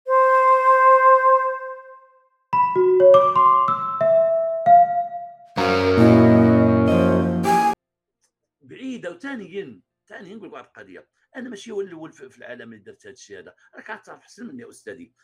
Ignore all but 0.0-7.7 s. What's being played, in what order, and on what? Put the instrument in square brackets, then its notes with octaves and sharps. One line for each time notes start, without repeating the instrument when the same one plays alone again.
[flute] C5
[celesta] B5
F#4
C#5
D6
C6
E6
E5
F5
[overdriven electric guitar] F#2 [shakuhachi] A#4 [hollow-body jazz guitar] C5 F5 A#5
[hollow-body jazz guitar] A#2 [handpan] A#3 E4 F#4 [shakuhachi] D#5
[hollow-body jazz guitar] F3 D#5 [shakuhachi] C5
[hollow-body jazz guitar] G4 [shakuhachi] G#5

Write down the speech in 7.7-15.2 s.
بعيدة وثانيا ثانيا نقول لك واحد القضية. أنا ماشي هو الأول في العالم اللي درت هذا الشيء هذا. راك عارف احسن مني يا أستاذي.